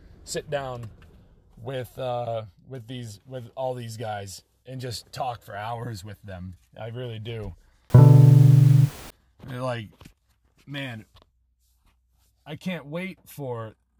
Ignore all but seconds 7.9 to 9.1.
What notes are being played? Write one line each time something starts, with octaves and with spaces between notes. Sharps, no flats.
B2 D3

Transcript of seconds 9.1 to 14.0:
Like, man, I can't wait for